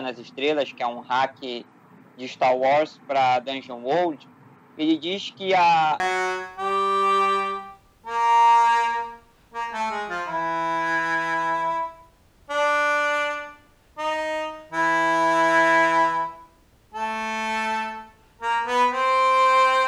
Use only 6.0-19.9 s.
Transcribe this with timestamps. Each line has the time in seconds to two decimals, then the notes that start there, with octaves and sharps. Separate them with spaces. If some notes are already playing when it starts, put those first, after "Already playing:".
Already playing: F#3 F#4
6.58 G3 G4
8.06 A#3 A#4
9.54 A#3 A#4
9.73 A3 A4
9.90 G#3 G#4
10.09 F3 F4
10.28 E3 E4
12.50 D4
13.98 D#4
14.72 E3 E4
16.93 A3 A4
18.41 A#3 A#4
18.66 B3 B4
18.91 C4 C5